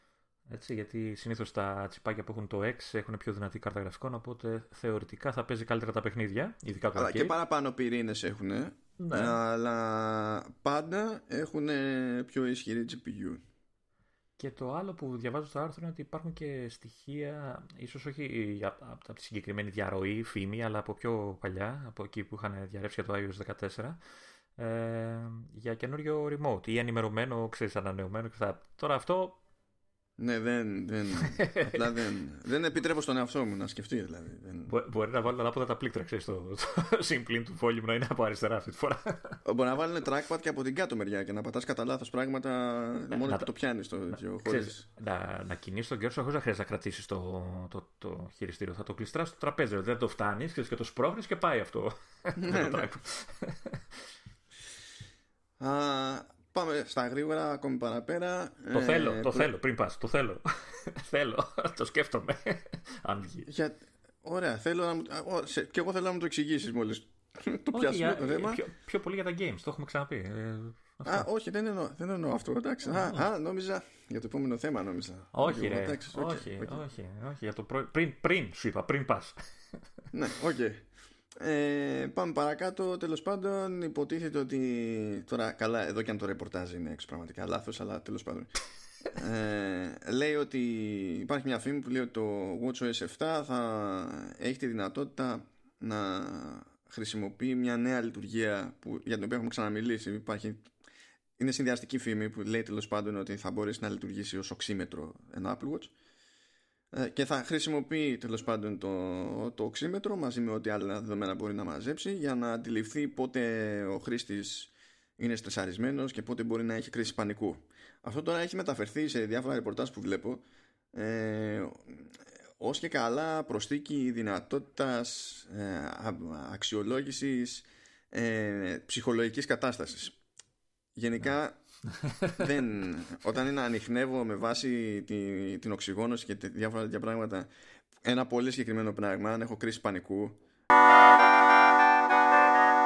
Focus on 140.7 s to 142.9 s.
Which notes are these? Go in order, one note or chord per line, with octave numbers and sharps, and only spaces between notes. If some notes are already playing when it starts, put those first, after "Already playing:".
Already playing: B3 D4 F#4
D#5 F5
B3 D4 F#4 F5 G5
F5
F#5
F5 G5
G5 A5
B3 D4 F#4 F#5 G#5
C5 D5
C#5 D#5